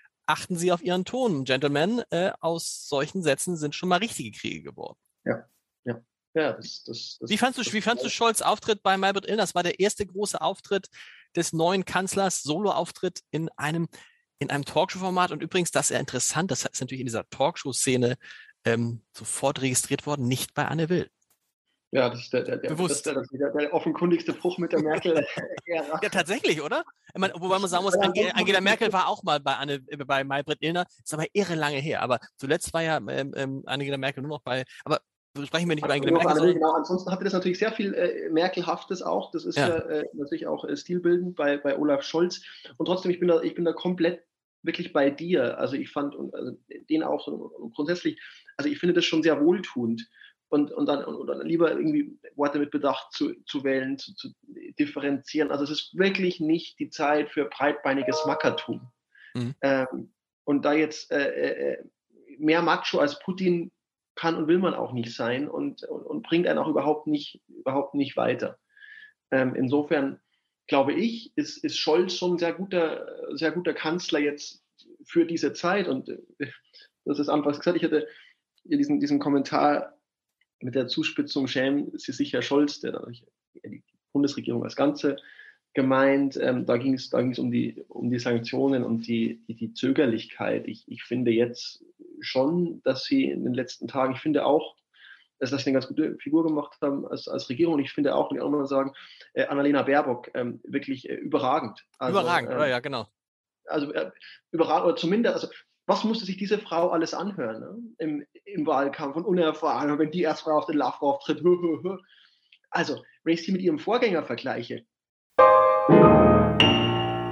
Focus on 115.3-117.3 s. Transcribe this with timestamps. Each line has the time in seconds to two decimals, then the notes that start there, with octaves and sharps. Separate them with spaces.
115.39 C5 D#5 G#5 D6
115.89 D3 F3 G#3 B4
116.02 D#1 D#2 G#3 D#6
116.60 A#1 F7